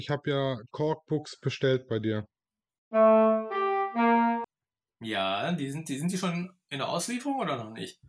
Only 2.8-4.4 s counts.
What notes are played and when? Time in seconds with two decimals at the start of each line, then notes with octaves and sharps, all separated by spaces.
2.92 A3
3.50 G4
3.95 A#3